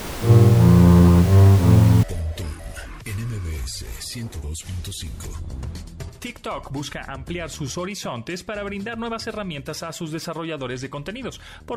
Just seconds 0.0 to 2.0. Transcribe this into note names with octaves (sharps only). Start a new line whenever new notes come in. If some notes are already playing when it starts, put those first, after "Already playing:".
G2 A#2
F2
G2
F2 A2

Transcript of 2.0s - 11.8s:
Pontón en MBS 102.5. TikTok busca ampliar sus horizontes para brindar nuevas herramientas a sus desarrolladores de contenidos, por